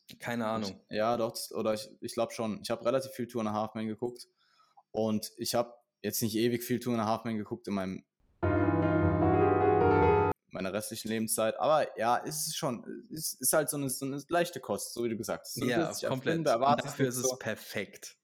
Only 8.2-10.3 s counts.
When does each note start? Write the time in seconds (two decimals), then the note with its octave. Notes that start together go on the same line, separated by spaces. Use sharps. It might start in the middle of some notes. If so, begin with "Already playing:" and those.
8.43 G2 D#4 F4
8.63 E3
8.82 E3 D#4 F4
9.02 G2
9.22 G2 E4 F#4
9.34 G#4
9.41 E3 F4 G4
9.61 E3 F#4 G#4
9.81 G2 A#4
9.91 A4
10.01 G2 G#4 A#4